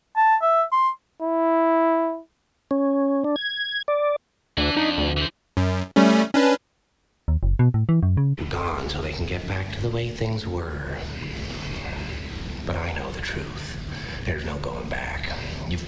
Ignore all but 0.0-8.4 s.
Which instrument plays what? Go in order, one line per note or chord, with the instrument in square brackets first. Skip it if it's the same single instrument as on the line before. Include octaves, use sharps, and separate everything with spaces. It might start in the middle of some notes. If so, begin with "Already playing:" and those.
[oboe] A5
E5
C6
[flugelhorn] E4
[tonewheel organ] C#4
D4
G#6
D5
[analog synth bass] D2 [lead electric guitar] E3 [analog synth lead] D4
[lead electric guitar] F2 [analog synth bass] D#4
[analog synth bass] D2
[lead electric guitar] E3 C5
[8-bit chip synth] F#2
G3 A3 C#4
C#4 D4 B4
[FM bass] D#2
F#1
B2
A2
E3
F#2
C#3